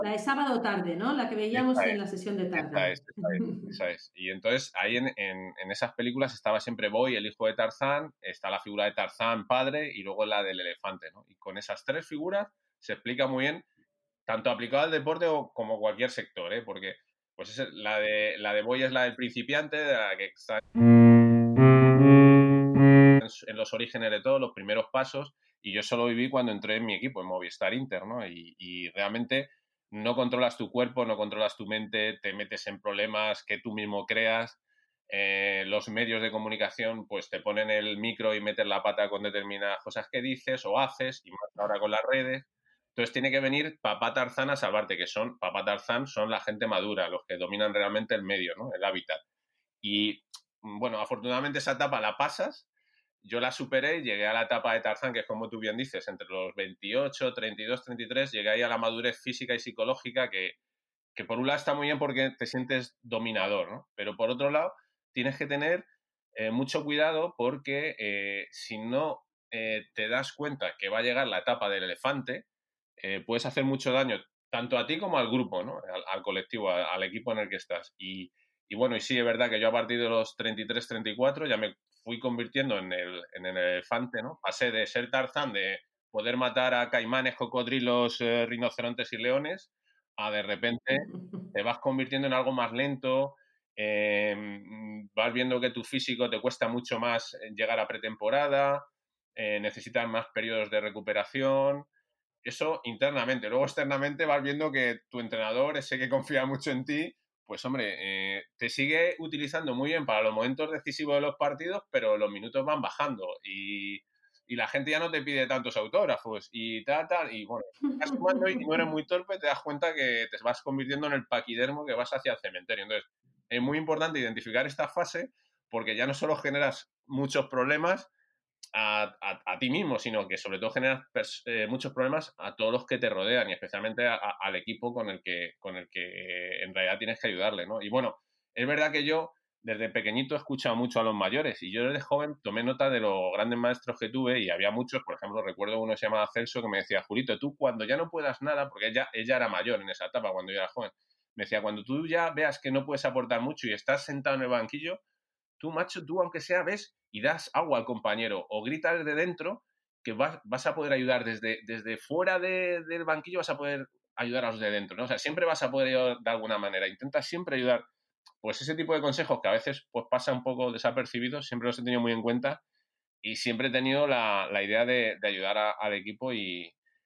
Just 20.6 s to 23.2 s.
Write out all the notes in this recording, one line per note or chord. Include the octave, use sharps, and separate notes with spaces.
A#2
C3
C#3
C#3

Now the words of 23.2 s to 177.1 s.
en, en los orígenes de todo, los primeros pasos, y yo solo viví cuando entré en mi equipo, en Movistar Inter, ¿no? Y, realmente no controlas tu cuerpo, no controlas tu mente, te metes en problemas que tú mismo creas. Eh, los medios de comunicación pues te ponen el micro y metes la pata con determinadas cosas que dices o haces, y más ahora con las redes. Entonces tiene que venir papá Tarzán a salvarte, que son, papá Tarzán son la gente madura, los que dominan realmente el medio, ¿no? El hábitat. Y bueno, afortunadamente esa etapa la pasas yo la superé y llegué a la etapa de Tarzán, que es como tú bien dices, entre los 28, 32, 33, llegué ahí a la madurez física y psicológica que, que por un lado está muy bien porque te sientes dominador, ¿no? Pero por otro lado, tienes que tener eh, mucho cuidado porque eh, si no eh, te das cuenta que va a llegar la etapa del elefante, puedes hacer mucho daño tanto a ti como al grupo, ¿no? Al, colectivo, al, equipo en el que estás. Y, y bueno, y sí, es verdad que yo a partir de los 33, 34 ya me fui convirtiendo en el, en el elefante, ¿no? Pasé de ser Tarzán, de poder matar a caimanes, cocodrilos, eh, rinocerontes y leones, a de repente te vas convirtiendo en algo más lento, em, vas viendo que tu físico te cuesta mucho más llegar a pretemporada, eh, necesitas más periodos de recuperación. Eso internamente. Luego externamente vas viendo que tu entrenador, ese que confía mucho en ti, pues hombre, eh, te sigue utilizando muy bien para los momentos decisivos de los partidos, pero los minutos van bajando y, la gente ya no te pide tantos autógrafos y tal, tal, y bueno, estás y no eres muy torpe, te das cuenta que te vas convirtiendo en el paquidermo que vas hacia el cementerio. Entonces, es muy importante identificar esta fase porque ya no solo generas muchos problemas, a, ti mismo, sino que sobre todo generas eh, muchos problemas a todos los que te rodean y especialmente al equipo con el que, con el que en realidad tienes que ayudarle, ¿no? Y bueno, es verdad que yo desde pequeñito he escuchado mucho a los mayores y yo desde joven tomé nota de los grandes maestros que tuve y había muchos, por ejemplo, recuerdo uno que se llamaba Celso que me decía, Julito, tú cuando ya no puedas nada, porque ella, ella era mayor en esa etapa cuando yo era joven, me decía, cuando tú ya veas que no puedes aportar mucho y estás sentado en el banquillo, tú, macho, tú aunque sea ves y das agua al compañero o gritas desde dentro, que vas, vas a poder ayudar desde, desde fuera del banquillo, vas a poder ayudar a los de dentro, ¿no? O sea, siempre vas a poder ayudar de alguna manera. Intenta siempre ayudar. Pues ese tipo de consejos que a veces pues, pasa un poco desapercibidos, siempre los he tenido muy en cuenta y siempre he tenido la, idea de, ayudar al equipo y,